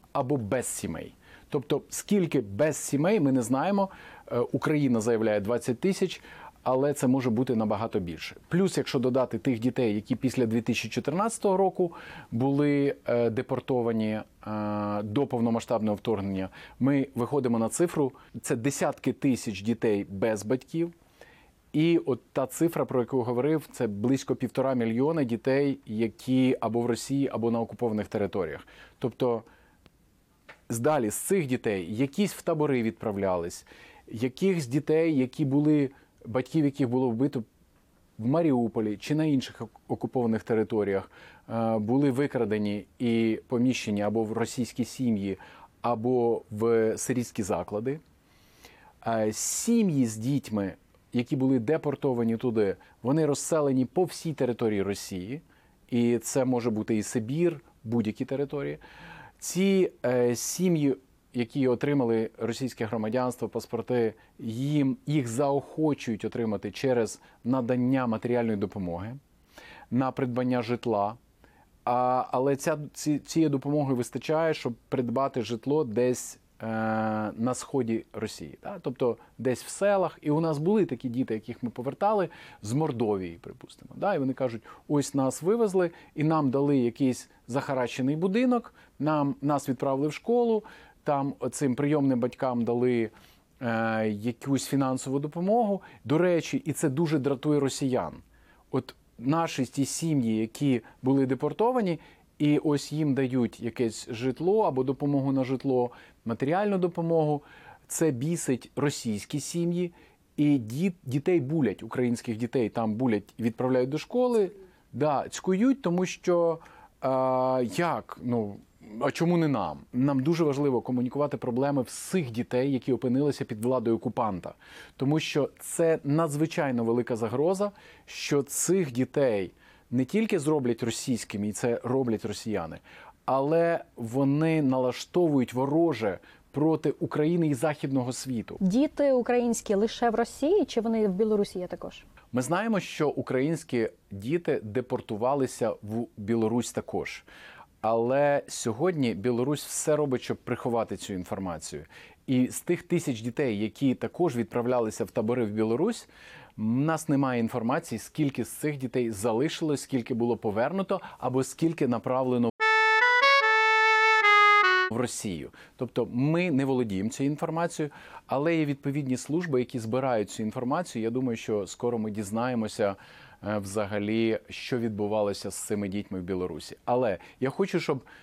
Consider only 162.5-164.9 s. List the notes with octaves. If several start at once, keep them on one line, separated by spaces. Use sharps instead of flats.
A4
B4
C#5
A4
G#4
F#4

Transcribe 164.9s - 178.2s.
в Росію. Тобто ми не володіємо цією інформацією, але є відповідні служби, які збирають цю інформацію. Я думаю, що скоро ми дізнаємося е, взагалі, що відбувалося з цими дітьми в Білорусі. Але я хочу, щоб